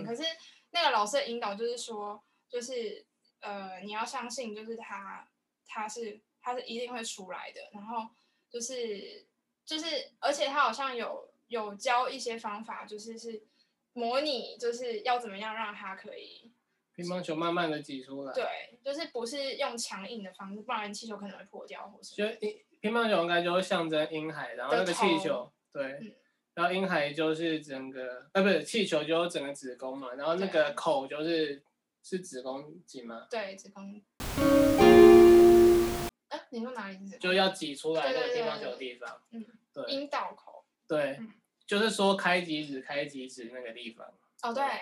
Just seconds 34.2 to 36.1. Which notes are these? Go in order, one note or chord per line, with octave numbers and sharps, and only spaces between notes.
C#4 D#4
A#3 F4 G#4 G5